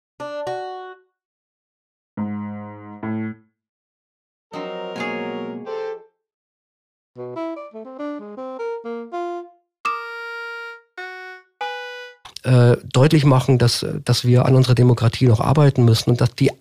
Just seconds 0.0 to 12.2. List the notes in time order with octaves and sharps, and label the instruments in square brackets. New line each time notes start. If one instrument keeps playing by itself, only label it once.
[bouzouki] D4
F#4
[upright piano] G#2
A2
[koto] F3 C4 D#4 [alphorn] F#3 [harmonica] A#4
[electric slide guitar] B2 G#3 A#3 [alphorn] F#3 [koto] G#4 C#5 G#5
[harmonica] G4 C5 [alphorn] A4
[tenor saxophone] B2
E4
D5
A3
C4
D4
G#3
C4
A#4
A#3
F4
[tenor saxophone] A#4 [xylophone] D6 D#6 E7
[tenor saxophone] F#4
[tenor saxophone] B4 [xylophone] G#5